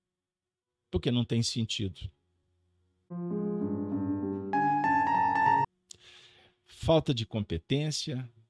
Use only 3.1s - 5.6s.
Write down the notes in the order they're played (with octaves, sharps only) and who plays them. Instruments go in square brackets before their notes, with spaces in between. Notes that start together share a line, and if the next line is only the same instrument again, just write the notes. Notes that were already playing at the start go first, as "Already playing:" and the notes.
Already playing: [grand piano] F3
G#3
G2
G2
G3
[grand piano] D3 [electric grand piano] G#5
[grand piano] F#2 [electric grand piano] A5
[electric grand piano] A#5
[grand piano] F#2 [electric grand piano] A5
[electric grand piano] A5
[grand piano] C#3 [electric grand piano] A#5